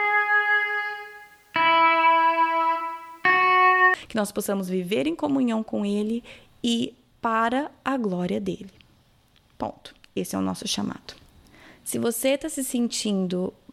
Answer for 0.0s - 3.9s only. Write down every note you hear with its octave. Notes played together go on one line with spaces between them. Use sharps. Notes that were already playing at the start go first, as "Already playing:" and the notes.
Already playing: G#4
E4
F#4